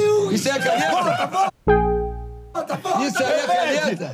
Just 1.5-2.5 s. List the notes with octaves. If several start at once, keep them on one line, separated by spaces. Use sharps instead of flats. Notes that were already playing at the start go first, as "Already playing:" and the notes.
A#1 G#4 G5